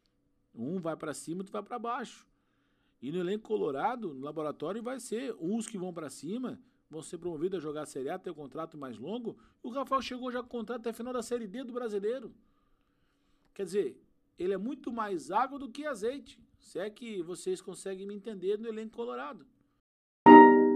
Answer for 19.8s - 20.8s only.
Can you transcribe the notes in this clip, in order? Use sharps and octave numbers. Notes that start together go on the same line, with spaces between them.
G3 B3 D#4 G4 A#5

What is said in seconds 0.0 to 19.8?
Um vai para cima, outro vai para baixo. E no elenco colorado, no laboratório, vai ser uns que vão para cima, vão ser promovidos a jogar a Série A, ter um contrato mais longo. O Rafael chegou já com contrato até a final da Série D do Brasileiro. Quer dizer, ele é muito mais água do que azeite. Se é que vocês conseguem me entender no elenco colorado.